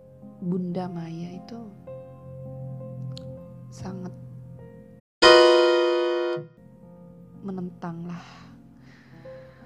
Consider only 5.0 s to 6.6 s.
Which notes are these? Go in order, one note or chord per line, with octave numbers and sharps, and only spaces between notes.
F4 F#4 A#4 B4 D#5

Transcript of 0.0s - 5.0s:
Bunda Maya itu sangat